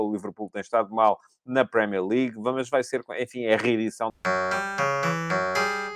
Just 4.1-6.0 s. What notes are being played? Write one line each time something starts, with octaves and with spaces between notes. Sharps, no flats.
F#2
G3
C#3
E3
F#2
G3 G#4